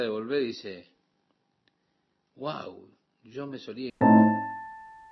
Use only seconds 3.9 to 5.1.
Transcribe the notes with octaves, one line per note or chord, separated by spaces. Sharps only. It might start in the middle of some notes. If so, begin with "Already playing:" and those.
A2 A3 C4 D#4 A5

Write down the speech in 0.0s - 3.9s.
de volver dice, wow, yo me solía